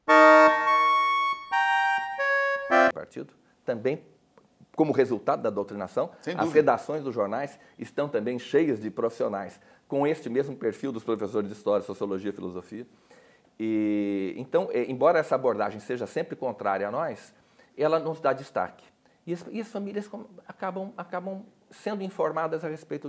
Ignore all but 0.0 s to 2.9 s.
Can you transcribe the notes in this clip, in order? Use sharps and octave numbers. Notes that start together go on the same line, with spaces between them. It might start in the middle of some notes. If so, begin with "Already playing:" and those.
D#4 A#4 D#5 A5 C#6
C#6
G5 A#5
C#5
C4 F4 D5 E5 G5